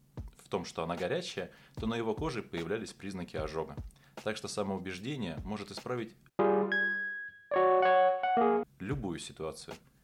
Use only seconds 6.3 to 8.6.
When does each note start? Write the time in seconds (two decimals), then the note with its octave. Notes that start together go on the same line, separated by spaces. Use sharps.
6.39 G3 F4 G#4
6.72 G#6
7.51 F#4 C#5 D5
7.82 C#5 F#5
8.23 F#5
8.37 A#3 G#4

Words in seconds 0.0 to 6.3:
в том, что она горячая, то на его коже появлялись признаки ожога. Так что самоубеждение может исправить